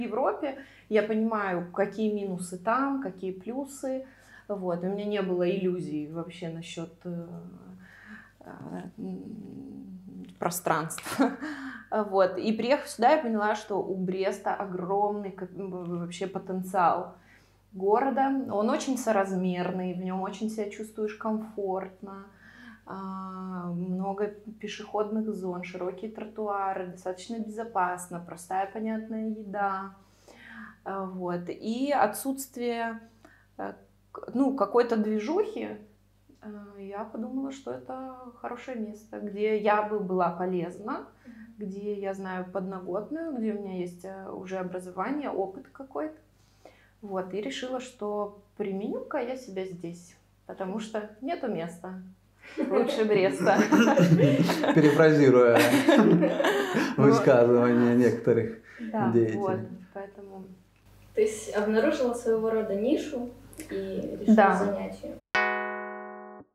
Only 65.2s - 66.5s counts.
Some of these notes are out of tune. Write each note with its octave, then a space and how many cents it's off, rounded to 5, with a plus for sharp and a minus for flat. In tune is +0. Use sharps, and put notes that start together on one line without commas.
G#3 +0 F#4 +0 B4 +0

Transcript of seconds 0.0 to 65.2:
в Европе, я понимаю, какие минусы там, какие плюсы. Вот, у меня не было иллюзий вообще насчет э, пространства. Вот. И приехав сюда, я поняла, что у Бреста огромный вообще потенциал города. Он очень соразмерный, в нем очень себя чувствуешь комфортно. А, много пешеходных зон, широкие тротуары, достаточно безопасно, простая понятная еда. А, вот. И отсутствие э, ну, какой-то движухи, я подумала, что это хорошее место, где я бы была полезна, где я знаю подноготную, где у меня есть э, уже образование, опыт какой-то. Вот, и решила, что применю-ка я себя здесь, потому что нету места лучше Бреста. Перефразируя высказывания некоторых деятелей. Вот, поэтому... То есть обнаружила своего рода нишу и решила занять ее.